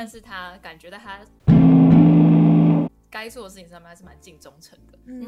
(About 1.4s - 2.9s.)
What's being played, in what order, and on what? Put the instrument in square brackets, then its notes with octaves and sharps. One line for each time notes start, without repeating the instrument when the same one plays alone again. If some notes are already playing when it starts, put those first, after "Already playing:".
[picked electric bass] C#3 E3 A3 C4
E3 A3 B3 D4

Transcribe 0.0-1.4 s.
但是他感觉到他